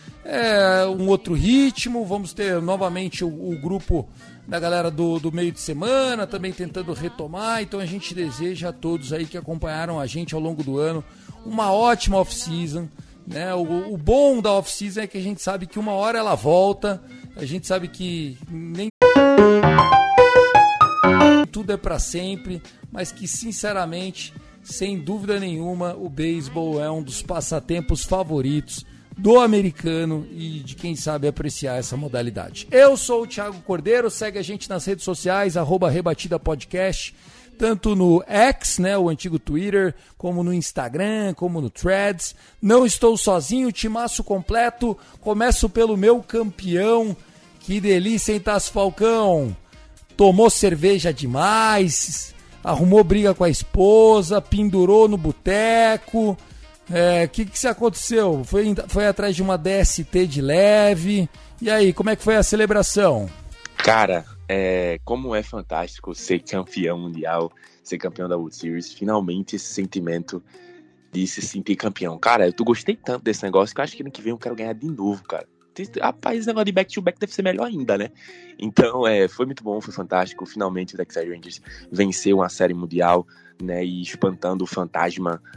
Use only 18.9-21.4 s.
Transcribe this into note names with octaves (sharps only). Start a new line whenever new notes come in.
B4
C#4
G#3
D#2
C6
G5
B4
B4
G#5
D#6
F#2
D4